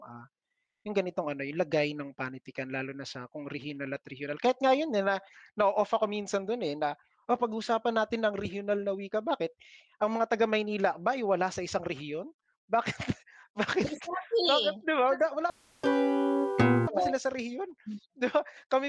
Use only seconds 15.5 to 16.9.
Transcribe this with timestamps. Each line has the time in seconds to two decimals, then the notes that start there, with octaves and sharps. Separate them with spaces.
15.83 C#4 G4 B4
16.59 A#2 B3